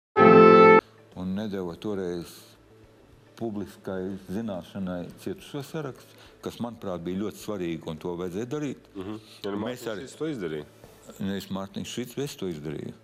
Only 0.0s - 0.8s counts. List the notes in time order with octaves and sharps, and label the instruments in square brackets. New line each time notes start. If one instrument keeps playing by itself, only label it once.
[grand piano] F3 A3 C4 G4 [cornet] A4